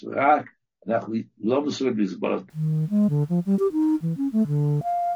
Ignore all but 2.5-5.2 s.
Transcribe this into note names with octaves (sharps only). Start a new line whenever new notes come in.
D#3
G#3
D3
F3
G3
G4
D#4
E3
C#4
A3
D3
F5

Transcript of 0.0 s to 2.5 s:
רק, אנחנו לא מסוגלים לסבול את